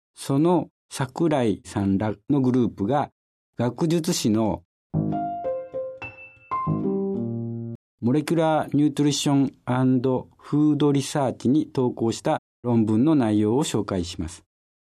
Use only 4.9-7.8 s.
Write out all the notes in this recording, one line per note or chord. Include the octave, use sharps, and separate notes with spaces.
G#1
F5
C5
C5
E7
C6
G#1
G3
A#2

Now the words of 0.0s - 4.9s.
その桜井さんらのグループが学術誌の